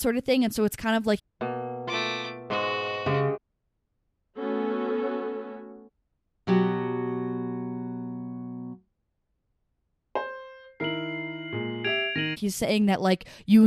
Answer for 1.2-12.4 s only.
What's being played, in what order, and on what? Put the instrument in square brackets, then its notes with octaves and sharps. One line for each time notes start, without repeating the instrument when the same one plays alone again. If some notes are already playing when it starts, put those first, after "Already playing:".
[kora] B2 A#3
[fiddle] A3 D6 [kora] F4
[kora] G#2 G#3 [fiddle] F#4
[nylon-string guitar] C#3 [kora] G#3 G4
[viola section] A3 B3 C#4 F#4 A4
[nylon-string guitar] B2 F#3 G4
[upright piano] C5
[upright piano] D#3 E4 A#4 [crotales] C7 F#7
[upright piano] A#2 G#3
[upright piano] G4 E5 [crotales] G#6 D7 F7
[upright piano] D#3 [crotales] A#6 D#7 F#7